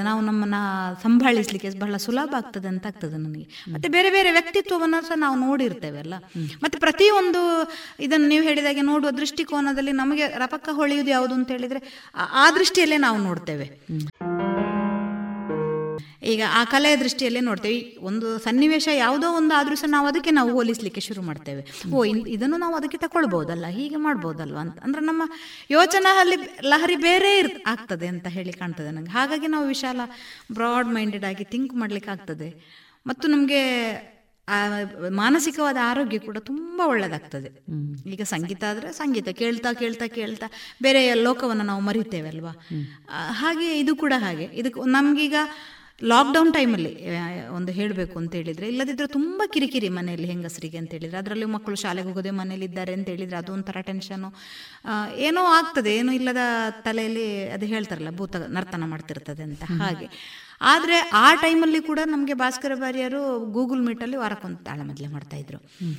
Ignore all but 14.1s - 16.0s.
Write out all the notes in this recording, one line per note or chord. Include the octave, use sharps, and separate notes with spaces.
F3
G3
G#3
G3
D#3